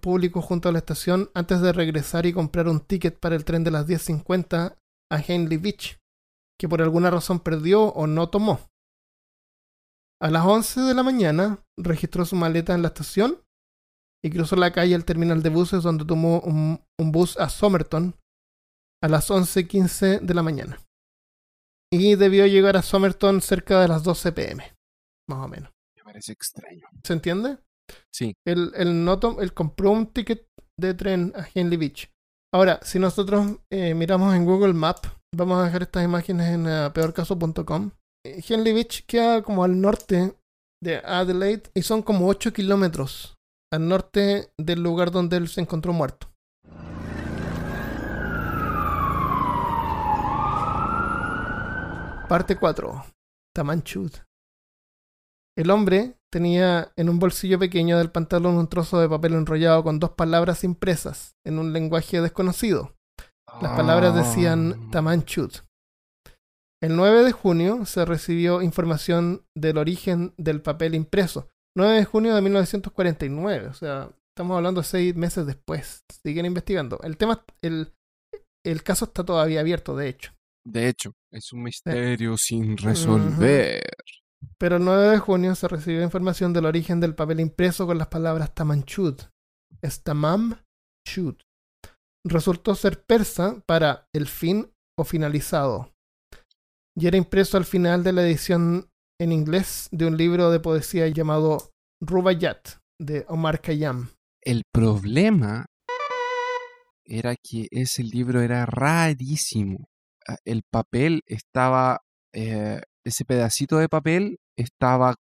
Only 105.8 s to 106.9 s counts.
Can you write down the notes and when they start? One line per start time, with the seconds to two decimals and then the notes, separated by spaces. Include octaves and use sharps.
105.89 B4
105.99 D5
106.10 B4